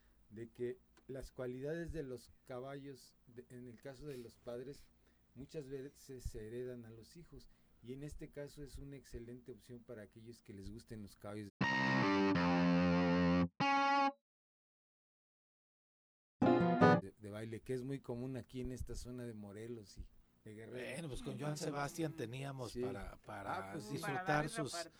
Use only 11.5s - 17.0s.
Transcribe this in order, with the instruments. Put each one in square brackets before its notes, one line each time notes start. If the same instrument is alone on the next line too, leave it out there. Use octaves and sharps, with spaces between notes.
[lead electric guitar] C2 A#5
D4 G4
F2
C#4
[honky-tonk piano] B2 F4 [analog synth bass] C4 [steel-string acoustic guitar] D4 G#4 C5
[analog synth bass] F3 [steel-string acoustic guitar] B3
[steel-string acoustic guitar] A#2 D#3 [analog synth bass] F3 [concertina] B3 [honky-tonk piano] D4 G#4 D5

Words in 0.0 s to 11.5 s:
de que las cualidades de los caballos, en el caso de los padres, muchas veces se heredan a los hijos. Y en este caso es una excelente opción para aquellos que les gusten los caballos